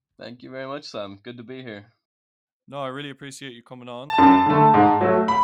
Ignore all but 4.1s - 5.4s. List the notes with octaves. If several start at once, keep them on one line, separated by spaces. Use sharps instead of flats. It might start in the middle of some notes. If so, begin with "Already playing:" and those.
Already playing: A5
F#2
D3 A3
G#2
F#3 A3
B5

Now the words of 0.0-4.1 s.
Thank you very much, Sam. Good to be here. No, I really appreciate you coming on.